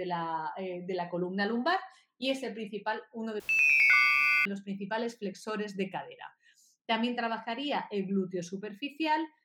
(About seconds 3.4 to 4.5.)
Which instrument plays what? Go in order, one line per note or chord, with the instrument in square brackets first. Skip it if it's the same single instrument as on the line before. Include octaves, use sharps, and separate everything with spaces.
[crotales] E7
D#7
D7
C#7
D6 F#6 C7